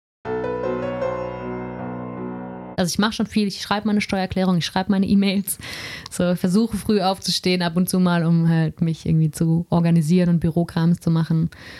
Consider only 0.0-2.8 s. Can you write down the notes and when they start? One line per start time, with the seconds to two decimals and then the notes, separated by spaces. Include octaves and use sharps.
0.25 B1 A4
0.44 B4
0.63 B2 F#3 C5
0.82 C#5
1.01 B1 C5
1.40 B2 F#3
1.79 B1
2.17 B2 F#3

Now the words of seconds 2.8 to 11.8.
Also ich mache schon viel, ich schreibe meine Steuererklärung, ich schreibe meine E-Mails, so versuche früh aufzustehen ab und zu mal, um halt mich irgendwie zu organisieren und Bürokrams zu machen.